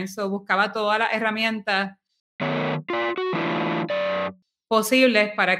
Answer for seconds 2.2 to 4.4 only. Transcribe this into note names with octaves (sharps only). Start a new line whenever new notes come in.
D#3 F#3 A3 B3 C#5
F4 D5
F#4
E3 F#3 A3 D4 E4 F4
F#2 D5